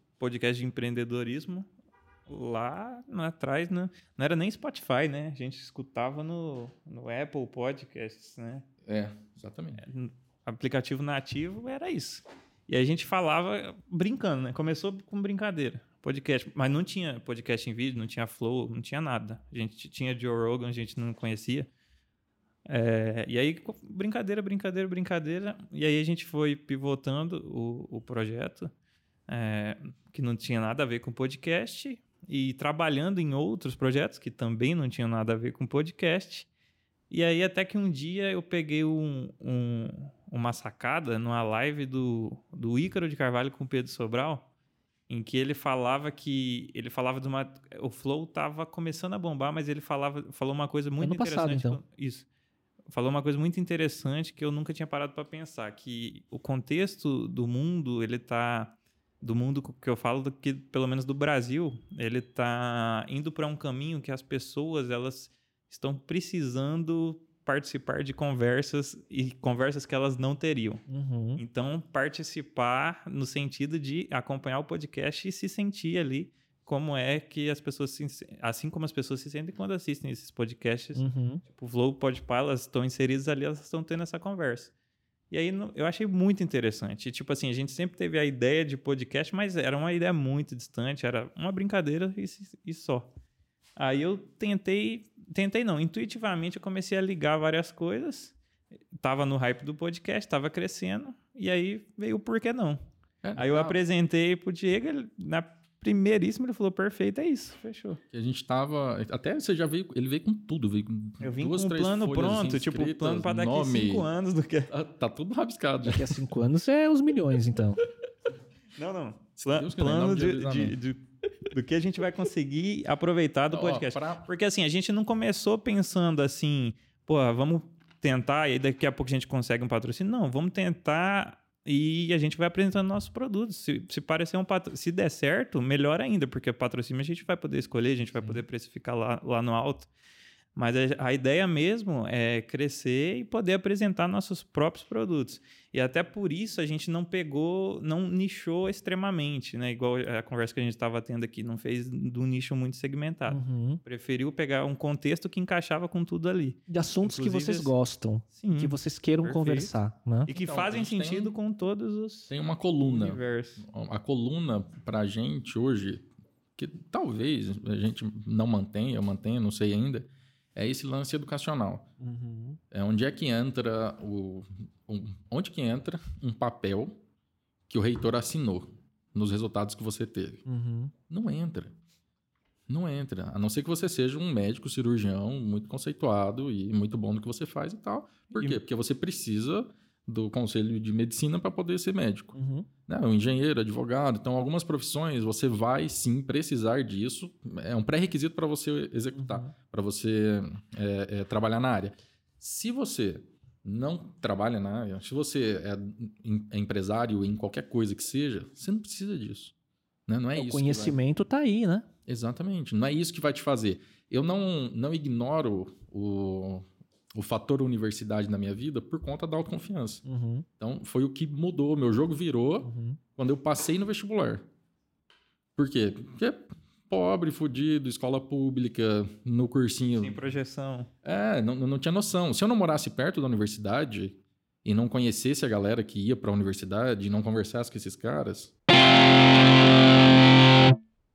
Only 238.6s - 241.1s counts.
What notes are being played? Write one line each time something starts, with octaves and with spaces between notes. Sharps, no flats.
C3 F4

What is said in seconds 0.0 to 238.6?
podcasts de empreendedorismo lá atrás, né? não era nem Spotify, né? A gente escutava no, no Apple Podcasts, né? É, exatamente. aplicativo nativo era isso. E a gente falava brincando, né? Começou com brincadeira, podcast, mas não tinha podcast em vídeo, não tinha flow, não tinha nada. A gente tinha Joe Rogan, a gente não conhecia. É, e aí, brincadeira, brincadeira, brincadeira. E aí a gente foi pivotando o, o projeto, é, que não tinha nada a ver com podcast, e trabalhando em outros projetos que também não tinham nada a ver com podcast. E aí, até que um dia eu peguei um, um- uma sacada numa live do, do Ícaro de Carvalho com o Pedro Sobral, em que ele falava que. Ele falava de uma. O Flow tava começando a bombar, mas ele falava, falou uma coisa muito Ano passado, interessante. então. Isso. Falou uma coisa muito interessante que eu nunca tinha parado para pensar, que o contexto do mundo, ele tá do mundo que eu falo, do que pelo menos do Brasil, ele tá indo para um caminho que as pessoas elas estão precisando participar de conversas e conversas que elas não teriam. Uhum. Então, participar no sentido de acompanhar o podcast e se sentir ali como é que as pessoas se, assim como as pessoas se sentem quando assistem esses podcasts Uhum. Tipo, o Flow, Podpah, elas estão inseridas ali, elas estão tendo essa conversa. E aí eu achei muito interessante. Tipo assim, a gente sempre teve a ideia de podcast, mas era uma ideia muito distante, era uma brincadeira e, e só. Aí eu tentei, tentei não, intuitivamente eu comecei a ligar várias coisas. Tava no hype do podcast, tava crescendo, e aí veio o porquê não. É, Aí eu tá- apresentei pro Diego, ele, na primeiríssimo, ele falou, perfeito, é isso, fechou. Que a gente tava. Até você já veio. Ele veio com tudo, veio com Eu vim duas, com um três plano pronto, tipo, plano pra daqui nome. cinco anos do que... Tá, tá tudo rabiscado. Daqui a cinco anos é os milhões, então. Não, não. Pla- Deus plano de de, de- do que a gente vai conseguir aproveitar do Ó, podcast. pra- Porque assim, a gente não começou pensando assim, pô, vamos tentar e daqui a pouco a gente consegue um patrocínio. Não, vamos tentar e a gente vai apresentando nossos produtos. Se, se parecer um patro... se der certo, melhor ainda, porque patrocínio a gente vai poder escolher, a gente vai poder precificar lá, lá no alto. Mas a, a ideia mesmo é crescer e poder apresentar nossos próprios produtos. E até por isso a gente não pegou, não nichou extremamente, né? Igual a conversa que a gente estava tendo aqui, não fez do nicho muito segmentado. Uhum. Preferiu pegar um contexto que encaixava com tudo ali. De assuntos Inclusive, que vocês gostam, Sim. que vocês queiram Perfeito. conversar, né? E que Então, fazem a sentido tem- com todos os Tem uma coluna. universos. A coluna pra gente hoje, que talvez a gente não mantenha, mantenha, não sei ainda, é esse lance educacional. Uhum. É onde é que entra o. um- onde que entra um papel que o reitor assinou nos resultados que você teve? Uhum. Não entra. Não entra. A não ser que você seja um médico cirurgião muito conceituado e muito bom no que você faz e tal. Por E- quê? Porque você precisa do conselho de medicina para poder ser médico. Uhum. né, um engenheiro, advogado. Então, algumas profissões você vai sim precisar disso. É um pré-requisito para você executar, para você é, é, trabalhar na área. Se você não trabalha na área, se você é, é empresário em qualquer coisa que seja, você não precisa disso. né? Não é o isso. vai- conhecimento tá aí, né? Exatamente. Não é isso que vai te fazer. Eu não, não ignoro o, o fator universidade na minha vida por conta da autoconfiança. Uhum. Então, foi o que mudou. Meu jogo virou Uhum. quando eu passei no vestibular. Por quê? Porque pobre, fudido, escola pública, no cursinho. Sem projeção. É, não, não tinha noção. Se eu não morasse perto da universidade e não conhecesse a galera que ia pra universidade e não conversasse com esses caras,